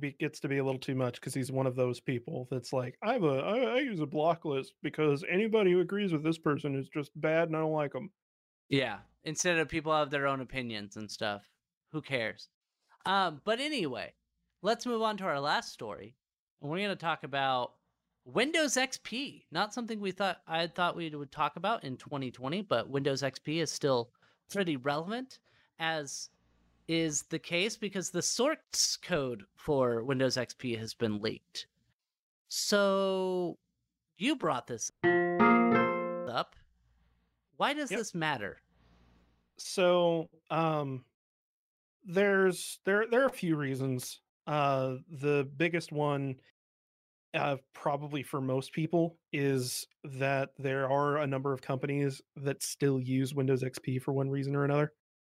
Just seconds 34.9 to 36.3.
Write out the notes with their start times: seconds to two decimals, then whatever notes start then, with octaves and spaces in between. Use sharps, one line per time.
35.04 F3
35.39 A#3 G#4 F5
35.72 A4 C5